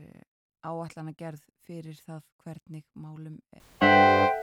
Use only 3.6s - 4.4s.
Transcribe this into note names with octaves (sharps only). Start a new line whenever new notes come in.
G2 A4 C5 E5 F#5 G5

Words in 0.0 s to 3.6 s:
áallana gerð fyrir það hvernig málum